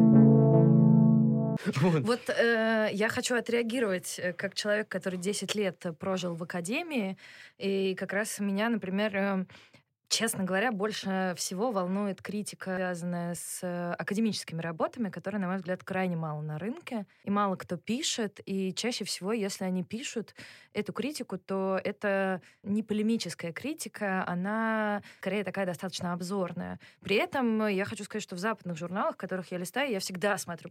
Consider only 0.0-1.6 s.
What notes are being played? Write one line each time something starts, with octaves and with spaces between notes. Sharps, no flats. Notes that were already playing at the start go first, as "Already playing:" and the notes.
Already playing: C#3 E3 A3
C#3 E3 A3
C#3 E3 A3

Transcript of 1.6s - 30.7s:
вот, вот э, я хочу отреагировать э, как человек, который 10 лет прожил в академии, и как раз меня, например, э, Честно говоря, больше всего волнует критика, связанная с э, академическими работами, которые, на мой взгляд, крайне мало на рынке, и мало кто пишет, и чаще всего, если они пишут эту критику, то это не полемическая критика, она скорее такая достаточно обзорная. При этом я хочу сказать, что в западных журналах, которых я листаю, я всегда смотрю